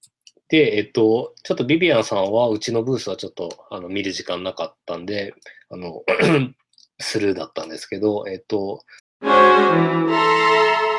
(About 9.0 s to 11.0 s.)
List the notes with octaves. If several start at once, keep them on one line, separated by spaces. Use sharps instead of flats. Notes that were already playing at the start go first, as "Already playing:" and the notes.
G#3 C#4 D4 F#4 C5 G#5
E3
A4 E5 A#5 C6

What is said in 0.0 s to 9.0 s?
で、えっと、ちょっとビビアンさんは、うちのブースはちょっと、あの、見る時間なかったんで、あの、スルーだったんですけど、えっと、